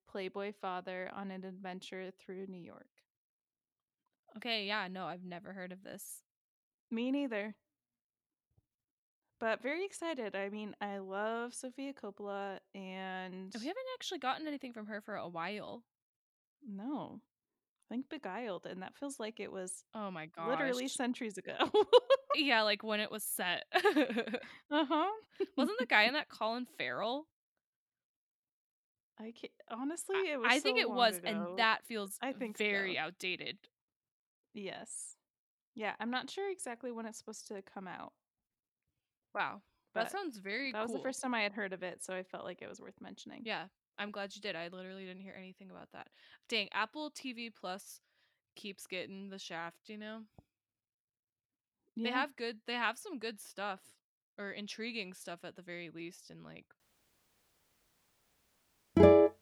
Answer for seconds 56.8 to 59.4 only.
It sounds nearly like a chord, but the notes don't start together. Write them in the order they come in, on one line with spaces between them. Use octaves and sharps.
E4 G#4 D5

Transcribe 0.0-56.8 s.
Playboy father on an adventure through New York. Okay, yeah, no, I've never heard of this. Me neither. But very excited. I mean, I love Sofia Coppola, and We haven't actually gotten anything from her for a while. no, think Beguiled, and that feels like it was Oh my god, literally centuries ago. yeah, like when it was set. uh huh. Wasn't the guy in that Colin Farrell? I can't, honestly, it was. I think so it long was, ago. and that feels I think very so. outdated. Yes. Yeah, I'm not sure exactly when it's supposed to come out. Wow, But that sounds very that was the first time I had heard of it, so I felt like it was worth mentioning. Yeah, I'm glad you did. I literally didn't hear anything about that. Dang, Apple TV Plus keeps getting the shaft, you know? They have good they have some good stuff or intriguing stuff at the very least and like